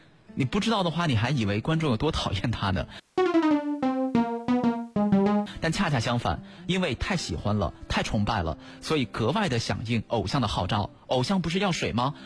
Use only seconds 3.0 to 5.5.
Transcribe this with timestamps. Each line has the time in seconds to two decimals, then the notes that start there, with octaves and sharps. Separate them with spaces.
3.18 F#4
3.26 F4
3.34 E4
3.42 D#4
3.51 D4
3.83 C4
4.15 A#3
4.48 B3
4.64 A#3
4.96 G#3
5.12 G3
5.26 G#3